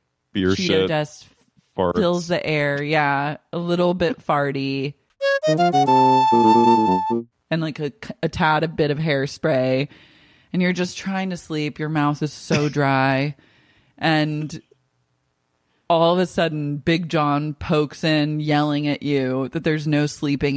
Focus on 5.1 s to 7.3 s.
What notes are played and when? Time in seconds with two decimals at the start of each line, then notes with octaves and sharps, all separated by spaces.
5.21 C#5
5.43 D#3 D#5
5.58 F3 F5
5.73 C#3 F#5
5.87 C3 A5
6.32 A#2
6.43 A2
6.54 A#2
6.65 A#2
6.76 A2
6.87 F#2
7.10 A#2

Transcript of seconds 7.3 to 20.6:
and like a, a tad a bit of hairspray. And you're just trying to sleep. Your mouth is so dry. and all of a sudden, Big John pokes in, yelling at you that there's no sleeping